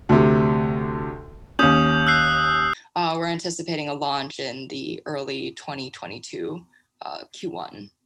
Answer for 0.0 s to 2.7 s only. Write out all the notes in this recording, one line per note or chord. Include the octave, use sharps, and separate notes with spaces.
D2 C3
D#2 C#4 D#6 G6 F#7
E6 F#6 C7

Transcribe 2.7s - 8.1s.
uh, we're anticipating a launch in the early 2022 uh, Q1